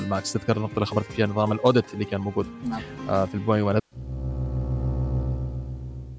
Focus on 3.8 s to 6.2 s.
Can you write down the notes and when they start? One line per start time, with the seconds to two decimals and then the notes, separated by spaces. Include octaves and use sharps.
3.95 C2 B2